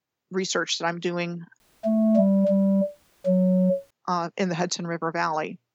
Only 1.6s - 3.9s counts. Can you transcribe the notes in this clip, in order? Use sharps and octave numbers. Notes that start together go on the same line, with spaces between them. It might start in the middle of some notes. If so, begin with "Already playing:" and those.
A3
G3
G3
F#3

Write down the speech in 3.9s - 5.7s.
uh, in the Hudson River Valley.